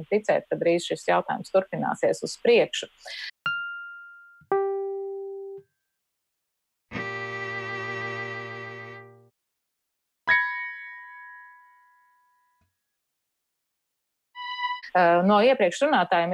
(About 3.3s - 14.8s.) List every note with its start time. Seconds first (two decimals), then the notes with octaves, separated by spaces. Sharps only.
3.46 F6
4.52 G4
6.91 A#2 G4
10.28 B5 G#6 A#6 C#7
14.34 B5